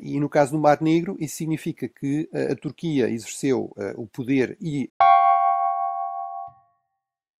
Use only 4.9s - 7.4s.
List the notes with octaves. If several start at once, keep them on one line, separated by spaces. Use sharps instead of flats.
F5 G5 C#6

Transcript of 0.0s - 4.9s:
E no caso do Mar Negro, isso significa que a Turquia exerceu o poder e